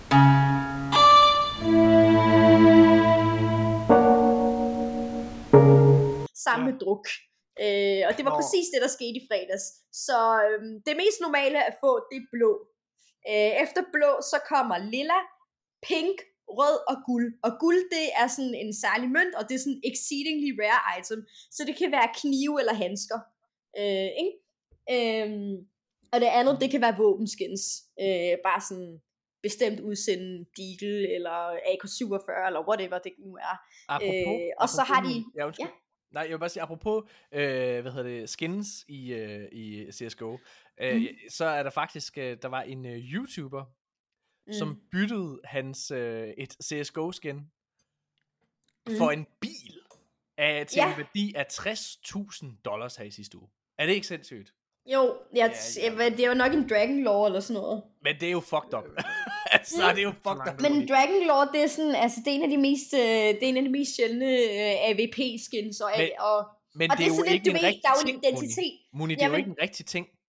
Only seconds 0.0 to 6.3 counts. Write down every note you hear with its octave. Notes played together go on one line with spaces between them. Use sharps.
C#3
D5
A2 E4
A#3 D4 A#4 C#5 F#5
C#3 D4 G#4 A#4